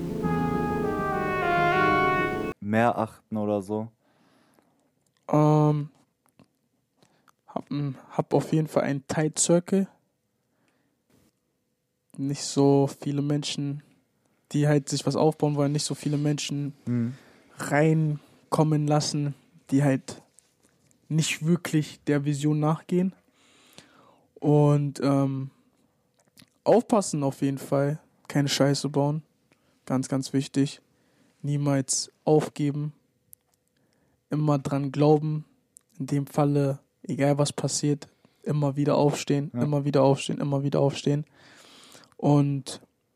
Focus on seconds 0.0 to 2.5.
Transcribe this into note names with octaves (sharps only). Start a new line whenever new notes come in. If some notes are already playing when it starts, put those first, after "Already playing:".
Already playing: E2 C#3 F3
A3
E2 G#4
C#3
F3
A3
G#2 G4
D#3
G3 F#4
G#2
G#2 F4
D#3
G3 F#4
G#2
C#3
F3
A3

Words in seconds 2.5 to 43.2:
mehr achten oder so? Ähm, hab, n- hab auf jeden Fall einen Tight Circle. Nicht so viele Menschen, die halt sich was aufbauen wollen, nicht so viele Menschen reinkommen lassen, die halt nicht wirklich der Vision nachgehen. Und ähm, aufpassen auf jeden Fall, keine Scheiße bauen. Ganz, ganz wichtig. Niemals aufgeben. Immer dran glauben. In dem Falle, egal was passiert, immer wieder aufstehen, Ja. immer wieder aufstehen, immer wieder aufstehen. Und